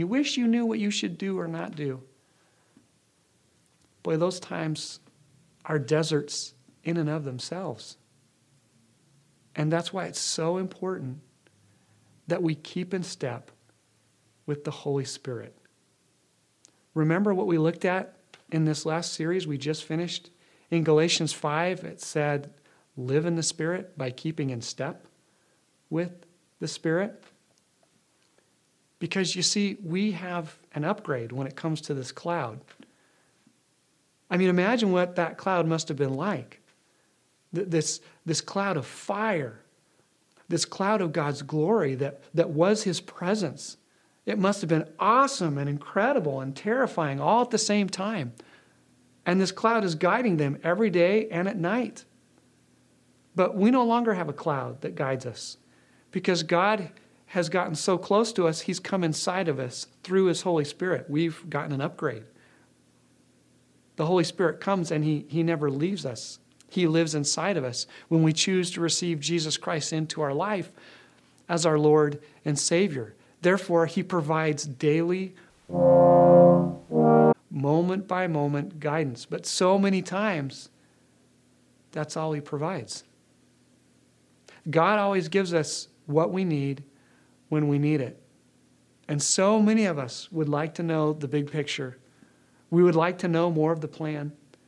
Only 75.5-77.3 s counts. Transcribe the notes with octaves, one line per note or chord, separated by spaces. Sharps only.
F2 D3 F3
D#3 G3 A#3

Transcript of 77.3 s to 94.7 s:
moment by moment guidance. But so many times, that's all he provides. God always gives us what we need when we need it. And so many of us would like to know the big picture. We would like to know more of the plan.